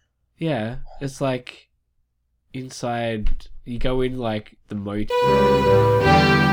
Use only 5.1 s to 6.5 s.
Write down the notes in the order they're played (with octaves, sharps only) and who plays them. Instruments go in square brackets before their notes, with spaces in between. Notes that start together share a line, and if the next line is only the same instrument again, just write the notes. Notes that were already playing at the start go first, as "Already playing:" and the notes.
Already playing: [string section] B4
C#2 C#3 G3
A2 G3
E2 D3 G3 G4